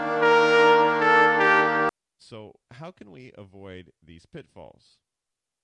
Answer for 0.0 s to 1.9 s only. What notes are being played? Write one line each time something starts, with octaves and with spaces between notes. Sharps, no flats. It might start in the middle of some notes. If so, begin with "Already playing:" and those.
Already playing: D#3 A#3 D4
A#4
A4
G4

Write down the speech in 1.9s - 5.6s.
So how can we avoid these pitfalls?